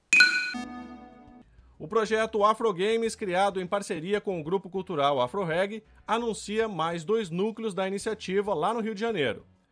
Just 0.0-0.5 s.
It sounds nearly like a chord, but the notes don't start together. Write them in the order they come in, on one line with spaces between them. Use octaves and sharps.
D#7 D7 F#6